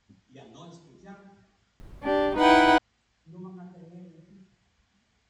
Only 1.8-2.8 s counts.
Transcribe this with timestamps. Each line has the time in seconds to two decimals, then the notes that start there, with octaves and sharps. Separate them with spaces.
2.03 D4 G4
2.36 D#4 E4 B4 F#5 G5